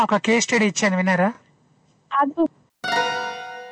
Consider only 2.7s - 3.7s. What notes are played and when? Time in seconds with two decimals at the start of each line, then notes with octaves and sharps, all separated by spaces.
2.84 F#5
2.88 F5
2.92 A#5
2.96 B4